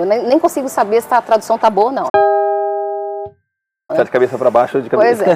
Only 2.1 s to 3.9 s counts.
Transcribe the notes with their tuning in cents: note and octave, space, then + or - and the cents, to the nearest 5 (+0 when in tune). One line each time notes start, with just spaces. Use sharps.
G4 +40 D#5 +30 G#5 -45